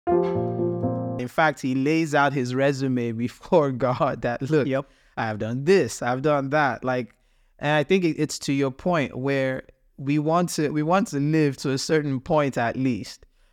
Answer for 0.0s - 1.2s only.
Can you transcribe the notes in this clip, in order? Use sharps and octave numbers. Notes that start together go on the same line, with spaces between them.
F4
F3 G4
A#2
F3
A#2 C4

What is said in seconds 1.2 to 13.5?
In fact, he lays out his resume before God that look, yep. I have done this, I've done that. Like, and I think it's to your point where we want to we want to live to a certain point at least.